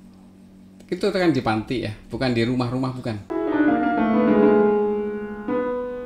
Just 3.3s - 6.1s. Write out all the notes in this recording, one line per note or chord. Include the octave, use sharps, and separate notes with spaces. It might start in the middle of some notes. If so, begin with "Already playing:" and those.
Already playing: E4 F#4 G#4
D#4
D4
A#3
A#3
A3
B3
G#3
G#3
B3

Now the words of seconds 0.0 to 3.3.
itu kan di panti ya, bukan di rumah-rumah bukan.